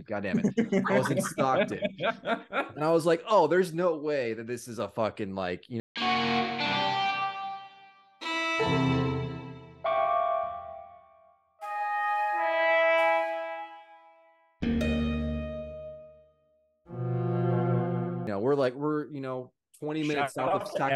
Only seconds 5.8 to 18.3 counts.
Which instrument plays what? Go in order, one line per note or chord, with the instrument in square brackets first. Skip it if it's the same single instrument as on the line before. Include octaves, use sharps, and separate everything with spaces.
[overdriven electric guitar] A#3 F#4
C2 D4
G4
[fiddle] E4
[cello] E2 C3 [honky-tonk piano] A4
[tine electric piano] E5 F5 G5 C#6 D6
[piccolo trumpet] D#5 [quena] G#5
[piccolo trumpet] E4
[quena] G#5
[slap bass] D2 A#3
[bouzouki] D#5
[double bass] B2 F3